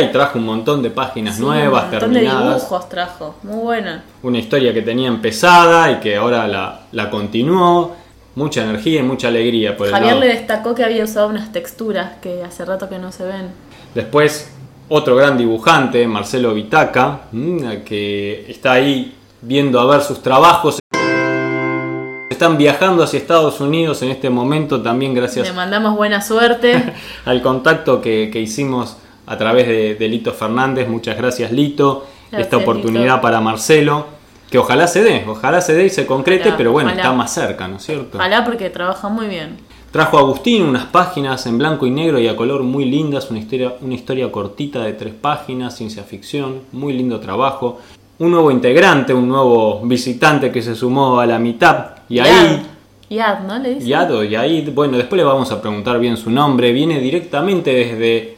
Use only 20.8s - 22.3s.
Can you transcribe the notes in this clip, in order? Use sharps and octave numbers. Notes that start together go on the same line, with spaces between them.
C3 E4 C5 C7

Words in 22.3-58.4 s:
Están viajando hacia Estados Unidos en este momento también gracias Le mandamos buena suerte. al contacto que, que hicimos a través de, de Lito Fernández. Muchas gracias, Lito. Gracias, Esta oportunidad Lito. para Marcelo. Que ojalá se dé, ojalá se dé y se concrete, Ojalá, pero bueno, ojalá. está más cerca, ¿no es cierto? Ojalá porque trabaja muy bien. Trajo a Agustín unas páginas en blanco y negro y a color muy lindas, una historia, una historia cortita de tres páginas, ciencia ficción, muy lindo trabajo. Un nuevo integrante, un nuevo visitante que se sumó a la mitad. Y ahí, Yad, ¿no? Le dice. Yad o Yaid, bueno, después le vamos a preguntar bien su nombre, viene directamente desde